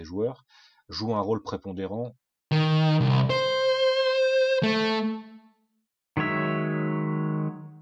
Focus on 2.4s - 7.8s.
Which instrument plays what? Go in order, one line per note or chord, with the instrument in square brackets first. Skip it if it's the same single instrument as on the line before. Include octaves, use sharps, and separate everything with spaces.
[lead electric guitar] D#3
C2
C5
A3
[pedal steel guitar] D#3 F#3 G#3 C#5 E5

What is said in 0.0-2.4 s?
joueurs jouent un rôle prépondérant